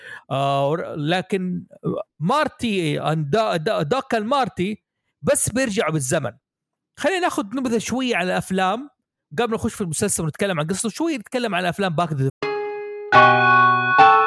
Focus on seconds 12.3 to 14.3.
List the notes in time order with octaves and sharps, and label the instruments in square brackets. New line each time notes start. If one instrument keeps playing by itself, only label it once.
[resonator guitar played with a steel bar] G#4
[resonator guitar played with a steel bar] B2 G4 G#5 [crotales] C#6 F#6
[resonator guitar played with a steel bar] A4 G5 A5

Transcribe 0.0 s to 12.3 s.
آه، لكن مارتي دا- دا- Doc مارتي بس بيرجعوا بالزمن. خلينا ناخذ نبذة شوية على الأفلام. قبل نخش في المسلسل ونتكلم عن قصته شوية نتكلم عن افلام Back the